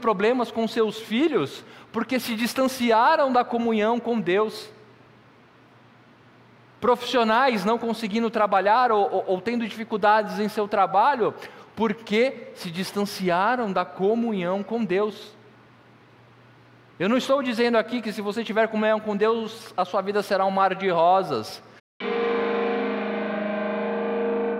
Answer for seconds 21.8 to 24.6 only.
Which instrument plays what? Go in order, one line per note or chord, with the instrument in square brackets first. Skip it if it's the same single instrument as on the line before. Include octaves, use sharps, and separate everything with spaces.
[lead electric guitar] G#3 A#3